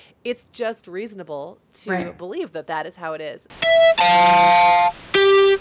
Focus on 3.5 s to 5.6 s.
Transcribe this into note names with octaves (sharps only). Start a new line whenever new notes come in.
E5
F5 A5
G4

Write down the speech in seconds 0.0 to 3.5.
it's just reasonable to Right. believe that that is how it is.